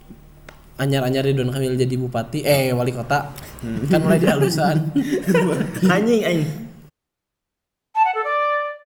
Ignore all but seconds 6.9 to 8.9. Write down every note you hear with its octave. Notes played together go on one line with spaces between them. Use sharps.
A5
F#5
A4
D5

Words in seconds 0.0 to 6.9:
Anyar anyar Ridwan Kamil jadi bupati eh wali kota kan mulai dihalusan anjing aing